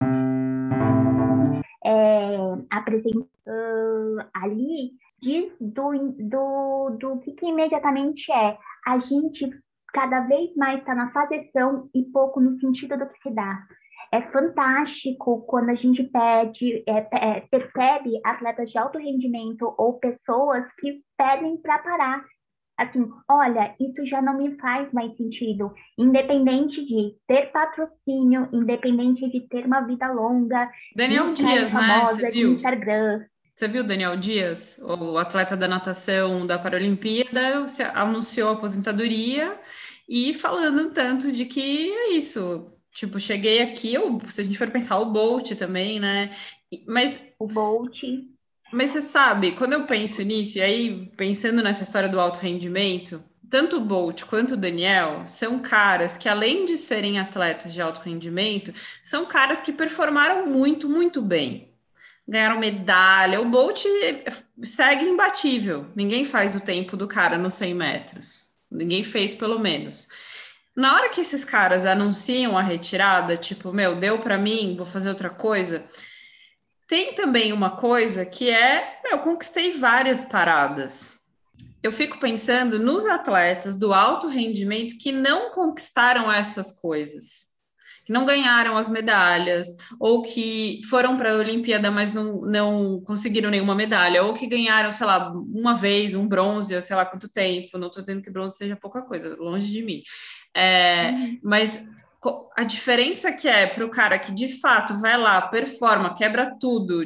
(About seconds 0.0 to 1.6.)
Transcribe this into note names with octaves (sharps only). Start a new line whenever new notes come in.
C3
C3
A2
C3
A2
A2
C3
D3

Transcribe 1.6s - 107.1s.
é, apresentado ali, diz do, do, do que, que imediatamente é. A gente cada vez mais está na fazerção e pouco no sentido do que se dá. É fantástico quando a gente pede, é, é, percebe atletas de alto rendimento ou pessoas que pedem para parar. Assim, olha, isso já não me faz mais sentido, independente de ter patrocínio, independente de ter uma vida longa. Daniel Dias, né? Você viu? Instagram. Você viu Daniel Dias, o atleta da natação da Paralimpíada, anunciou a aposentadoria e falando tanto de que é isso, Tipo, cheguei aqui, eu, se a gente for pensar, o Bolt também, né? Mas. O Bolt. Mas você sabe, quando eu penso nisso, e aí pensando nessa história do alto rendimento, tanto o Bolt quanto o Daniel são caras que, além de serem atletas de alto rendimento, são caras que performaram muito, muito bem. Ganharam medalha. O Bolt segue imbatível. Ninguém faz o tempo do cara nos 100 metros. Ninguém fez, pelo menos. Na hora que esses caras anunciam a retirada, tipo, meu, deu para mim, vou fazer outra coisa. Tem também uma coisa que é, eu conquistei várias paradas. Eu fico pensando nos atletas do alto rendimento que não conquistaram essas coisas, que não ganharam as medalhas, ou que foram para a Olimpíada, mas não, não conseguiram nenhuma medalha, ou que ganharam, sei lá, uma vez um bronze, sei lá quanto tempo. Não estou dizendo que bronze seja pouca coisa, longe de mim. É, uhum. Mas a diferença que é para o cara que de fato vai lá, performa, quebra tudo,